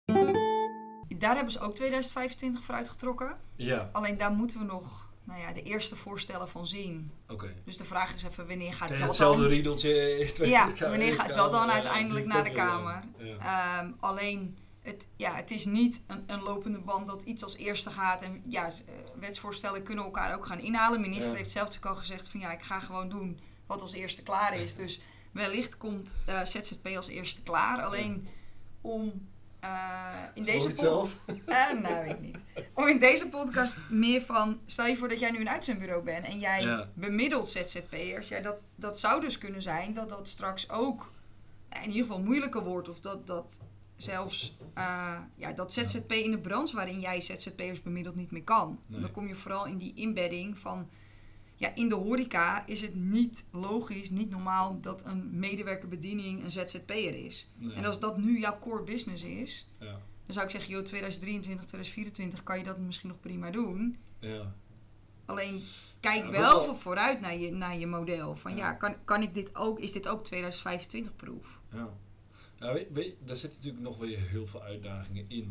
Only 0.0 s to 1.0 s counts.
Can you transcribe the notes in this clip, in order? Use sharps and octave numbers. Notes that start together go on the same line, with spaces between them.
A3
G4
C#4
G4
A4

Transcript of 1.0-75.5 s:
Daar hebben ze ook 2025 voor uitgetrokken. Ja, Alleen daar moeten we nog nou ja, de eerste voorstellen van zien. oké. Dus de vraag is even, wanneer gaat dat hetzelfde dan? riedeltje in Tweede Ja, wanneer gaat dat dan uiteindelijk naar de Kamer? Ja. Ehm, alleen, het, ja, het is niet een, een lopende band dat iets als eerste gaat. En ja, eh, wetsvoorstellen kunnen elkaar ook gaan inhalen. De minister Ja. heeft zelf natuurlijk al gezegd van ja, ik ga gewoon doen wat als eerste klaar is. Dus wellicht komt eh, ZZP als eerste klaar. Alleen om eh, in deze Hoor je het pod- zelf? Eh, nou, weet ik niet. Om in deze podcast meer van... Stel je voor dat jij nu een uitzendbureau bent en jij Ja. bemiddelt ZZP'ers. Ja, dat, dat zou dus kunnen zijn dat dat straks ook in ieder geval moeilijker wordt. Of dat, dat zelfs ja, dat ZZP in de branche waarin jij ZZP'ers bemiddelt niet meer kan. Nee. Dan kom je vooral in die inbedding van... Ja, in de horeca is het niet logisch, niet normaal dat een medewerker bediening een ZZP'er is. Nee. En als dat nu jouw core business is, Ja, dan zou ik zeggen, joh, 2023, 2024 kan je dat misschien nog prima doen. ja. Alleen kijk Ja, wel wel- voor vooruit naar je, naar je model. Van ja, Ja. kan, kan ik dit ook, is dit ook 2025 proef? Ja. Nou, weet, weet, daar zitten natuurlijk nog weer heel veel uitdagingen in.